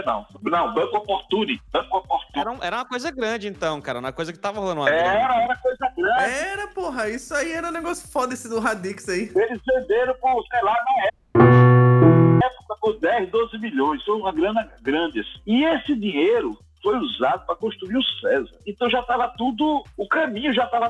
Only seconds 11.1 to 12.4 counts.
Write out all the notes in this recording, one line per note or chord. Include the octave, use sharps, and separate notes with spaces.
A#2
B2
E3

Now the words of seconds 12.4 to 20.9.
época, por 10, 12 milhões. Foi uma grana grande. assim. E esse dinheiro foi usado para construir o César. Então já estava tudo, o caminho já estava